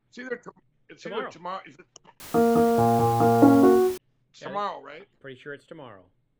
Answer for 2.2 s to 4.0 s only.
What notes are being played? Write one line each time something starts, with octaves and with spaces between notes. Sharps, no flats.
A#3
A#3
A#2
A#2
A#3
C#4
F#4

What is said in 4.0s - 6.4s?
tomorrow, yeah, right? Pretty sure it's tomorrow.